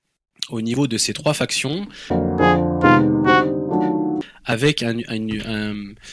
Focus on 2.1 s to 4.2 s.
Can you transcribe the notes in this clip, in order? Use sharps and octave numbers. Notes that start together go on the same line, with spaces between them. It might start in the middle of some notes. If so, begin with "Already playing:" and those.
Already playing: F2 D3 F#3 A#3
F2 D3 F3 G#4
C3 D#3 G#3 B3 D#4 F4
D3 G3 C4 D#4 F#4
D#3 F#3 A3 D4 F4